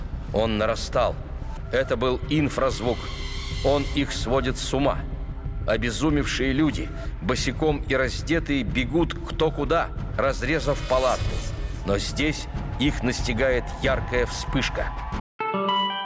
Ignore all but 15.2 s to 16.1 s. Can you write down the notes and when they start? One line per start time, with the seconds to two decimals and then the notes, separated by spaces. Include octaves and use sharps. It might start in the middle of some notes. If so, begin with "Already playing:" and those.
15.40 A4
15.54 G3
15.69 B5
15.90 G5